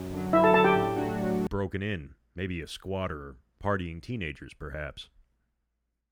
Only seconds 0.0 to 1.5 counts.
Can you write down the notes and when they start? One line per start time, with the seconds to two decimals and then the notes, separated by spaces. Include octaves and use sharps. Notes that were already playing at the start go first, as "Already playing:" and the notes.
Already playing: F#2
0.13 D3 F#3
0.33 F#2 E4 E5
0.44 A4 A5
0.54 D3 F#3 A4 A5
0.64 G4 G5
0.75 A2
0.96 F#3 A3 D4 F#4
1.16 A2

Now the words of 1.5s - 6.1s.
broken in, maybe a squatter or partying teenagers, perhaps.